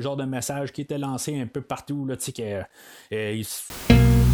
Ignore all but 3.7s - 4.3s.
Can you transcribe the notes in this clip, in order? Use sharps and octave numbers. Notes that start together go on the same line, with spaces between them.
B1 B2 A#3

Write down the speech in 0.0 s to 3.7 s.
genres de messages qui étaient lancés un peu partout que euh,